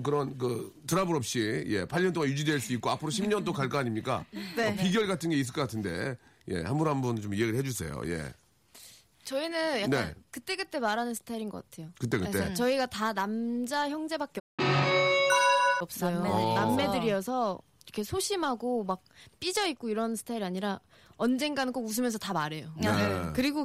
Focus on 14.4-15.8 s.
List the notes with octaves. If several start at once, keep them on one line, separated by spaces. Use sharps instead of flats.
C#3 F#4
C#5
B5 F#6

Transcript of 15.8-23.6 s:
없어요. 남매들이어서. 남매들이어서 이렇게 소심하고 막 삐져 있고 이런 스타일이 아니라 언젠가는 꼭 웃으면서 다 말해요. 네. 그리고